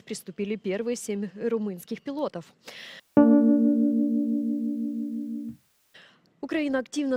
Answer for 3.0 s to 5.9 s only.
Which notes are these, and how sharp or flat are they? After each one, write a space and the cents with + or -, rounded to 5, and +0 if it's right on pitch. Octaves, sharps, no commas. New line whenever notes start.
A#3 -30 D4 -20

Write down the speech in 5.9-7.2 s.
Украина активно